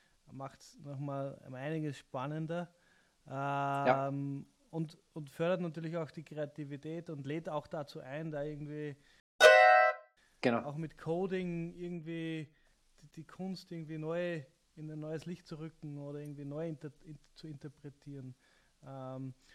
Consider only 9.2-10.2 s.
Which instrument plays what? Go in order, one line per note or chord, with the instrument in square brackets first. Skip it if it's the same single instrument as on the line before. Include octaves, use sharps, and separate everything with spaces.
[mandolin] C5 D#5 E5 F#5